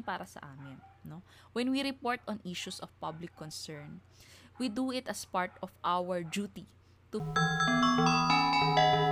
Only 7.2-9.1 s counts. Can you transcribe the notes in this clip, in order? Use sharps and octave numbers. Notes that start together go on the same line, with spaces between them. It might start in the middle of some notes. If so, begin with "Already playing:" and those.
Already playing: D#3
E3 E6 G#6
E6 G#6
B3
C#6 E6
E3
B5 D#6
C#4 G#5 B5
G#5 B5
D#3
D#5 F#5
D#3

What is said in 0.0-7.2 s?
para sa amin. No? When we report on issues of public concern, we do it as part of our duty to